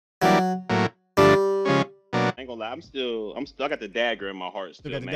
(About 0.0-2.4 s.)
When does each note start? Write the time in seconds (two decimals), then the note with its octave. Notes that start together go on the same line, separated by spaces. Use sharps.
0.22 E3 F#3 G3 A#3 D4
0.70 A2 F#3 A#3
1.17 G2 D3 F3 G3 A3 D4
1.65 C#3 F3 G#3 C#4
2.13 B2 F#3 A#3 D4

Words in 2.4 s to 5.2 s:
I ain't gonna lie. I'm still, I'm still, I got the dagger in my heart still, got the man.